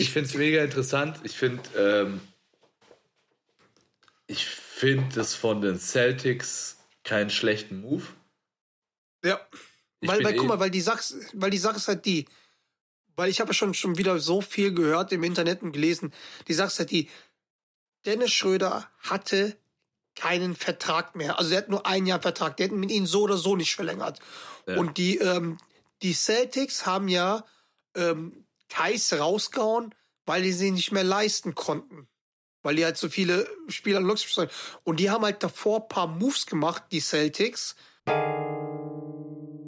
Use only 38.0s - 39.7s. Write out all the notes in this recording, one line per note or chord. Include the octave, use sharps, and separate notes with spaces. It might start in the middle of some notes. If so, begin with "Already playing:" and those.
D3 D#3 G#4 F5